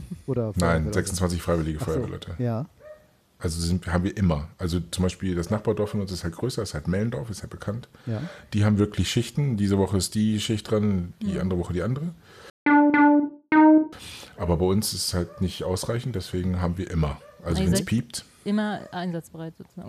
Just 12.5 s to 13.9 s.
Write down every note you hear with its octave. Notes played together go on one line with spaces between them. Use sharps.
D4
D4
D#4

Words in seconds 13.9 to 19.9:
Aber bei uns ist es halt nicht ausreichend, deswegen haben wir immer. Also wenn es piept, Immer einsatzbereit sozusagen.